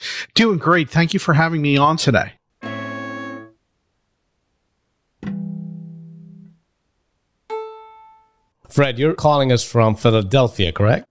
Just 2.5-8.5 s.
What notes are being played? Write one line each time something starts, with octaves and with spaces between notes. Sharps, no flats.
A2 C4 C#4 C#5 E5
E3 G3
A4